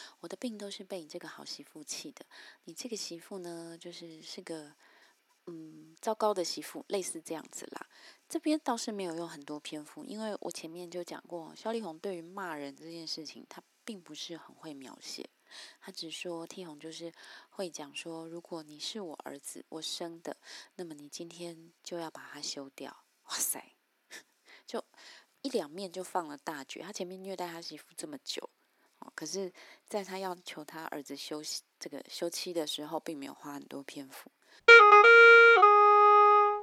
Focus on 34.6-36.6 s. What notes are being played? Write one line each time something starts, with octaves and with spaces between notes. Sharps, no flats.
A#4
G#4
G#4
A#4
F#4
G#4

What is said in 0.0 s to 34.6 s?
：“我的病都是被你这个好媳妇气的。你这个媳妇呢，就是是个嗯糟糕的媳妇，类似这样子啦。”这边倒是没有用很多篇幅，因为我前面就讲过，肖丽红对于骂人这件事情，她并不是很会描写。他只说天红就是会讲说，如果你是我儿子，我生的，那么你今天就要把他休掉。哇塞，就一两面就放了大绝。他前面虐待他媳妇这么久，哦，可是在他要求他儿子休息这个休妻的时候，并没有花很多篇幅。